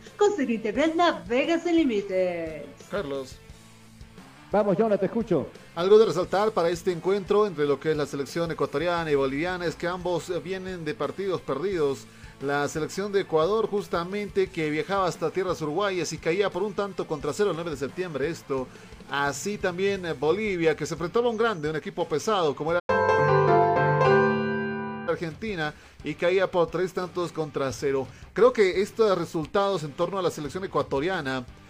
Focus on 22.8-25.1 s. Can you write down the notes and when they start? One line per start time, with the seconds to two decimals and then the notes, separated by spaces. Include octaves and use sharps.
22.89 G2 A4 C5
23.09 A4 C5
23.18 D3
23.28 G4 B4
23.47 G2 F4 A4
23.76 D3 A4 C5
24.01 C5
24.05 A2 G4 B4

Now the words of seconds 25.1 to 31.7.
Argentina y caía por tres tantos contra cero. Creo que estos resultados en torno a la selección ecuatoriana,